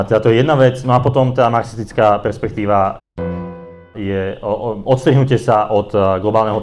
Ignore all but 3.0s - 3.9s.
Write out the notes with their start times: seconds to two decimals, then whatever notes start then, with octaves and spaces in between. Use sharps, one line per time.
3.18 F2 B4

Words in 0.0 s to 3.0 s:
teda to je jedna vec. No a potom tá marxistická perspektíva